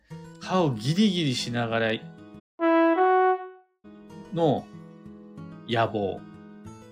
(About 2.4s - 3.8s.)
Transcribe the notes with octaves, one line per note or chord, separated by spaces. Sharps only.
E4
F#4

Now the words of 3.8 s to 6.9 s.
の野望